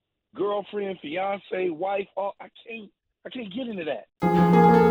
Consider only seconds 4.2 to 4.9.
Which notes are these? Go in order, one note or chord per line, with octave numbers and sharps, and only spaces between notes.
F3 G#4
F3
A#3 G#4
A#3 G#4
A4